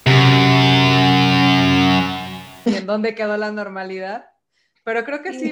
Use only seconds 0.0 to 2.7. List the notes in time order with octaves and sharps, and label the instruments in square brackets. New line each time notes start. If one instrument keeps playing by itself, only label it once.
[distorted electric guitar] F#2 [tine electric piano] C3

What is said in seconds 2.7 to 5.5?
ni en dónde quedó la normalidad, pero creo que sí,